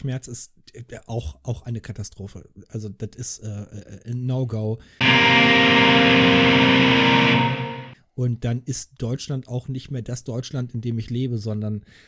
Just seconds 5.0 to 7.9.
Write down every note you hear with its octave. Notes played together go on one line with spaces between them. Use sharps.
C3 A#3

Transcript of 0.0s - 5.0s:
Merz ist äh, auch, auch eine Katastrophe. Also das ist äh, äh, ein No-Go.